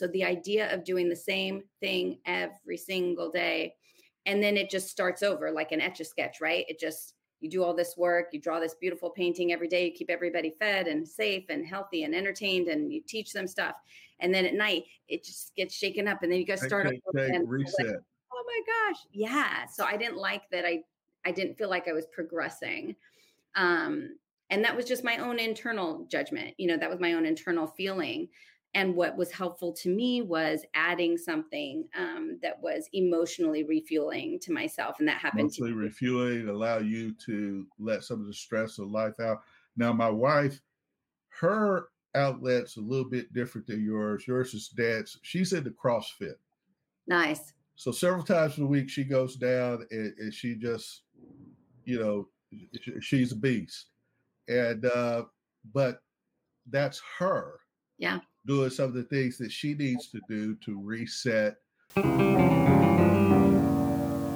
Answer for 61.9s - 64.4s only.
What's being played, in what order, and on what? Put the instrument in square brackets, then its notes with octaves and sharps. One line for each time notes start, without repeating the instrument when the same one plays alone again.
[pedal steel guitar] G3
[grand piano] C#2 C3 E3 [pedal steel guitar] G#3
[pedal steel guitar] G3
[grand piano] E2 C3 G3 C#4 [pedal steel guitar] F3
[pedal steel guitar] E3
[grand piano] G2 F3 G#3 C#4 G4 [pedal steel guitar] C#3
[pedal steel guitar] E3
[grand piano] G2 E3 G#3 [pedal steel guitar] F3
[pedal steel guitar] G3
[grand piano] E2 C#3 E3 A#3